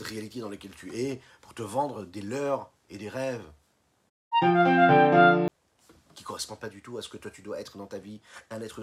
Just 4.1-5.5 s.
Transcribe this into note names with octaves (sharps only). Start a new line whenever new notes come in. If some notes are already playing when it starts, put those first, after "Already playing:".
A#5
F3 G5
F5
C4 G5
F5
D3 G5
F3 F5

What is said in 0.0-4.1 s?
réalité dans laquelle tu es, pour te vendre des leurs et des rêves